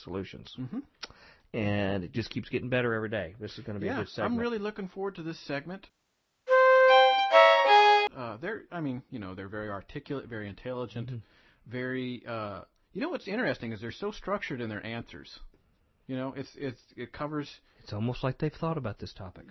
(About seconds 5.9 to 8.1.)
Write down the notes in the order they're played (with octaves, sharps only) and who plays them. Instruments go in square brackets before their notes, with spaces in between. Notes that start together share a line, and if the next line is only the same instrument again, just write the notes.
[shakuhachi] C5
[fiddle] G5
[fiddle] C#5 A#5 [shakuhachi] E5
[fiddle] G#4 [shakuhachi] G#5